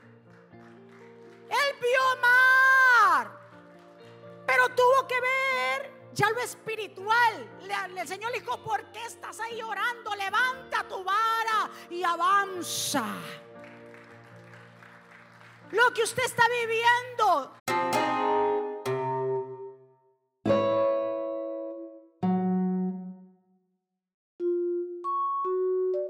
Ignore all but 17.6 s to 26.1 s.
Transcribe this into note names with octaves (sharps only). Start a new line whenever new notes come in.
F3 C4
C4 D4 D#4 G#4
C3
E4 B4 C#5
F#3
F4
C#6
F#4
D5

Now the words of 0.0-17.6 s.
Él vio mar, pero tuvo que ver ya lo espiritual. El Señor le dijo, ¿por qué estás ahí orando? Levanta tu vara y avanza. Lo que usted está viviendo,